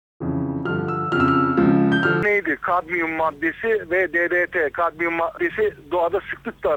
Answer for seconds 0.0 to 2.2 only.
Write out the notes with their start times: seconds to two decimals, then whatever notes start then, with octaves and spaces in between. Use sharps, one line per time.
0.20 F2 C#3 E3
0.65 G2 D3 F3 F6
0.88 E6
1.12 F2 C#3 F3 F6
1.20 E6
1.28 F6
1.57 C#2 C#3 F3
1.92 G6
2.03 D3 F3 F6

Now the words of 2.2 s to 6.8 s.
neydi? Kadmiyum maddesi ve DDT. Kadmiyum maddesi doğada sıklıkla